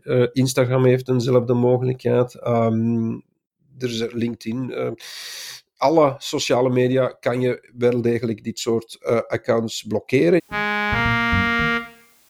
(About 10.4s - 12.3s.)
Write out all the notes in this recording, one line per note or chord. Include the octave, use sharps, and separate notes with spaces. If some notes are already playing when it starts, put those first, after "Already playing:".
D#3 G#3
B2 A#3
A#2
F#2
D#3